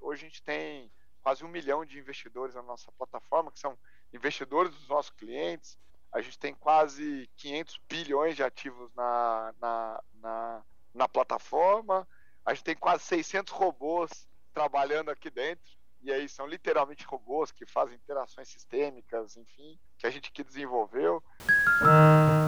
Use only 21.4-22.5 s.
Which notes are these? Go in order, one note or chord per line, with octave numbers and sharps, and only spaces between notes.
G#6
F6
D#3 E6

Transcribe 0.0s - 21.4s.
Hoje a gente tem quase um milhão de investidores na nossa plataforma, que são investidores dos nossos clientes. A gente tem quase 500 bilhões de ativos na, na, na, na plataforma. A gente tem quase 600 robôs trabalhando aqui dentro, e aí são literalmente robôs que fazem interações sistêmicas, enfim, que a gente que desenvolveu.